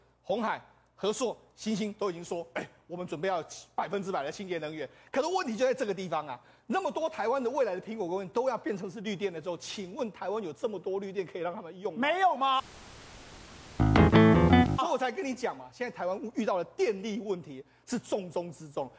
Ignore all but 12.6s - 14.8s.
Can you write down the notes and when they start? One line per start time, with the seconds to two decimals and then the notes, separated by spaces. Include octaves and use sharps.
13.80 G#1
13.96 A1 E2 D#3 G#3
14.12 A2 E3 F3 A3
14.33 D1 E2 F3
14.50 F2 B3
14.63 D1 G1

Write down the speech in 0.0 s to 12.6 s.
鸿海、和硕、星星都已经说， 哎。我们准备要百分之百的清洁能源，可是问题就在这个地方啊！那么多台湾的未来的苹果供应都要变成是绿电的时候，请问台湾有这么多绿电可以让他们用吗？没有吗？